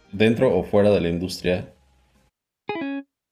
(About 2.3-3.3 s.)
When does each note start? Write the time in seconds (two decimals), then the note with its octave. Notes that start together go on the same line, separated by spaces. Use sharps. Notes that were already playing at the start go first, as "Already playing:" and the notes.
2.69 G#4
2.75 E4
2.81 C#4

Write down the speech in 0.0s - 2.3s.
dentro o fuera de la industria,